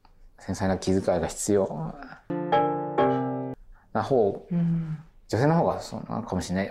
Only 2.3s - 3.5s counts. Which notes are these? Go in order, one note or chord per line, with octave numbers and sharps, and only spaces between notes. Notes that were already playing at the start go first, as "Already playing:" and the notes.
Already playing: D3 F3
D3 A#4 D5 G#5
C3 G4 A#4 D5 G#5